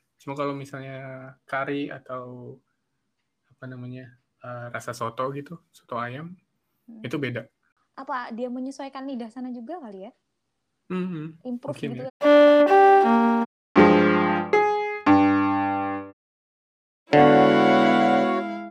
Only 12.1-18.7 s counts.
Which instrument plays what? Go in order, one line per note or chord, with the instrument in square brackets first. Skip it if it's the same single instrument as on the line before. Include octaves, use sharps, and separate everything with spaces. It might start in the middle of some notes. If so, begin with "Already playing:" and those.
[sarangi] D4
G4
A#3
[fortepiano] G2 F3 G#3
G#4
G2
[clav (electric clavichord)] D3 [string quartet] G#3 E4 F5 [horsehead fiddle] B3 F#5 [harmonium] F#4 C#5